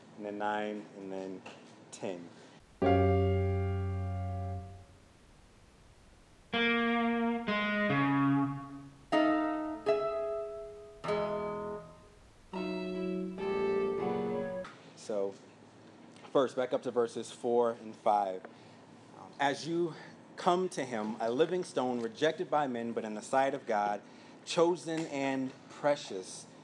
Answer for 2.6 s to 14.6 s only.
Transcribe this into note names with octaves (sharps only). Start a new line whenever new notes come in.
F#2 G4 C#5 F5
A#3
G#3
C#3
A3 D#4 F5
G#4 E5
E2 B2 G#3
F#3 D#4 F4 E5 A#5
E4
A#1 G3 G#3 G4 A4
A#2 C#3 F#3 G3 B3 G#4 F#5
C#5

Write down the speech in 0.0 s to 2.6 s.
and then 9, and then 10.